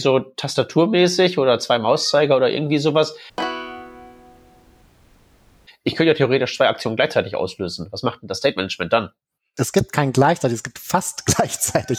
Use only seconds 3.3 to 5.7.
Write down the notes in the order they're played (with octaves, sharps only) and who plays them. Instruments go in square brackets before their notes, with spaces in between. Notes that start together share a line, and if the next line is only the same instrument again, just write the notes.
[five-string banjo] B3 E4 F#4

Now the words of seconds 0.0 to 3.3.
so tastaturmäßig oder zwei Mauszeiger oder irgendwie sowas.